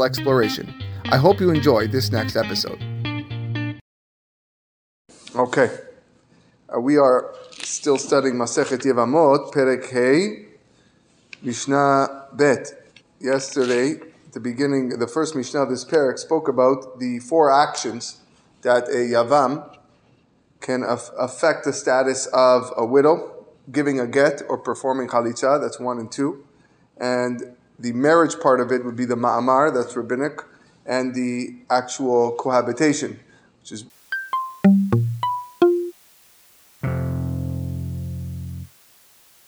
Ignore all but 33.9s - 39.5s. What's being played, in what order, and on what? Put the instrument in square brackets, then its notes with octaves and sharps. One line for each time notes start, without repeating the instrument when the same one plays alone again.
[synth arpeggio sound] G6
C6
G3
A#2
B5
F4
[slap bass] F2 C3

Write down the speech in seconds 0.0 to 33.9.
exploration. I hope you enjoy this next episode. Okay, uh, we are still studying Masechet Yevamot, Perek Mishnah Bet. Yesterday, the beginning, the first Mishnah of this parak spoke about the four actions that a Yavam can af- affect the status of a widow giving a get or performing chalitza, that's one and two. And the marriage part of it would be the ma'amar, that's rabbinic, and the actual cohabitation, which is